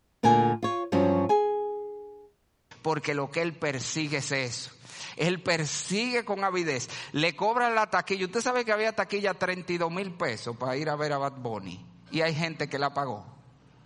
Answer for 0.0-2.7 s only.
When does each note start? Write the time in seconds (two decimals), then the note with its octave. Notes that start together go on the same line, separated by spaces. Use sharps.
0.23 D2 A#2 D3 A#4 G#5
0.62 F4 C#5
0.92 G2 F3 F#3 C#4 F#4
1.29 G#4 G#5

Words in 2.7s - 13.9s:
Porque lo que él persigue es eso. Él persigue con avidez. Le cobran la taquilla. Usted sabe que había taquilla 32 mil pesos para ir a ver a Bad Bunny. Y hay gente que la pagó.